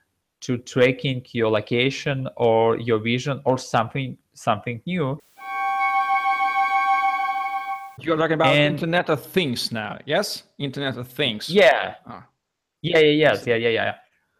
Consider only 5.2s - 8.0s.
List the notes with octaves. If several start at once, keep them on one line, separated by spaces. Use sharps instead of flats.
G5 C#6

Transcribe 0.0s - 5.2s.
to tracking your location or your vision or something something new.